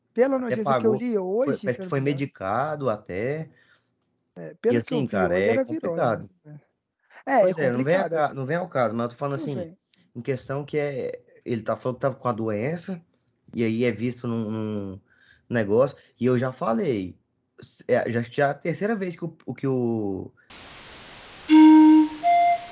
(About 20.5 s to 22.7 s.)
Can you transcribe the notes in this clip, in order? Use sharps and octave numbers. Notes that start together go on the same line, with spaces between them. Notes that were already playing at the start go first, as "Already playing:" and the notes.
D#4
F5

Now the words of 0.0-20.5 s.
Pela notícia que eu pagou. li Foi, hoje, parece se eu que foi medicado até. é, pelo e que eu assim, vi cara, hoje, é era virose. complicado. né? É, Pois é é, não vem, a, ca- não vem ao caso, mas eu tô falando Não assim, vem. em questão que é. Ele tá falando que tava com a doença, e aí é visto num, num negócio, e eu já falei, é, já, já é a terceira vez que o, que o,